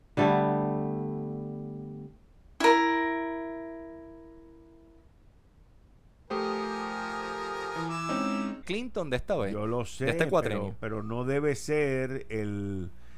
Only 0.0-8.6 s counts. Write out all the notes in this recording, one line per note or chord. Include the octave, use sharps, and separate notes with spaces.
D3 G3 A3 B3
E4 A#4
F3 A3 G4 A#4 C5 G#5 D#6
E3
E4 D6 E6
G#3 C4 C#4 D#4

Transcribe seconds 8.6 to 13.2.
Clinton de esta vez. Yo lo sé, este pero, pero, no debe ser el,